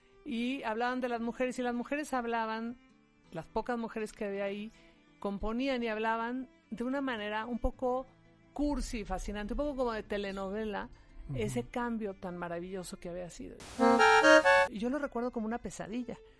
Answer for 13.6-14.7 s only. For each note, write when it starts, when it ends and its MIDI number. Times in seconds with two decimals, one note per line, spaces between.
13.80 13.96 58
13.80 13.96 60
13.99 14.19 69
13.99 14.19 79
13.99 14.19 80
13.99 14.19 82
13.99 14.19 89
14.23 14.37 63
14.23 14.37 73
14.23 14.37 75
14.23 14.37 89
14.23 14.37 91
14.45 14.62 73
14.45 14.62 78
14.45 14.62 81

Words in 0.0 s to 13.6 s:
Y hablaban de las mujeres y las mujeres hablaban, las pocas mujeres que había ahí, componían y hablaban de una manera un poco cursi, fascinante, un poco como de telenovela, ese cambio tan maravilloso que había sido.